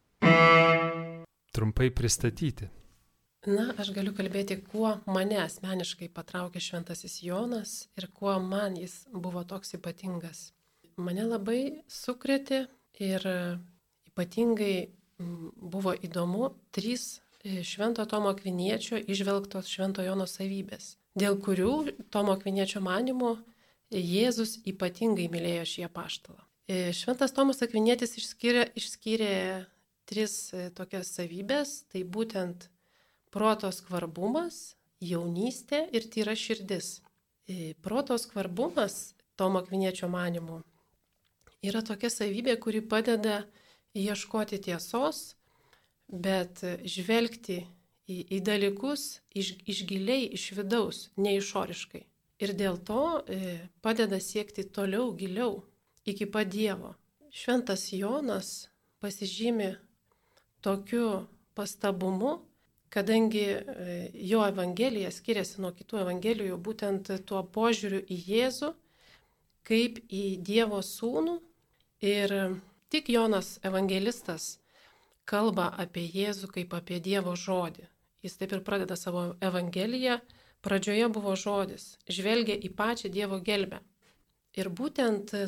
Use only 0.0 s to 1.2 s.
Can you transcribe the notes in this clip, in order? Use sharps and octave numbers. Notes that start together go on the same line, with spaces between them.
E3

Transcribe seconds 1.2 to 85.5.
trumpai pristatyti? Na, aš galiu kalbėti, kuo mane asmeniškai patraukė šventasis Jonas ir kuo man jis buvo toks ypatingas. Mane labai sukrėtė ir ypatingai buvo įdomu trys e, Švento Tomo Kviniečio išvelgtos Švento Jono savybės, dėl kurių Tomo Kviniečio manimo Jėzus ypatingai mylėjo šį apaštalą. E, Šventas Tomas Akvinėtis išskyrė, išskyrė tris e, tokias savybės- tai būtent protos kvarbumas, jaunystė ir tyra širdis. E, protos kvarbumas, Tomo Akviniečio manimu, yra tokia savybė, kuri padeda ieškoti tiesos, bet žvelgti į, į dalykus iš, iš giliai, iš vidaus, ne išoriškai. Ir dėl to e, padeda siekti toliau, giliau iki pat Dievo. Šventas Jonas pasižymi tokiu pastabumu, kadangi e, jo evangelija skiriasi nuo kitų evangelijų būtent tuo požiūriu į Jėzų kaip į Dievo sūnų ir tik Jonas evangelistas kalba apie Jėzų kaip apie Dievo žodį. Jis taip ir pradeda savo evangeliją. Pradžioje buvo žodis, žvelgia į pačią Dievo gelbę. Ir būtent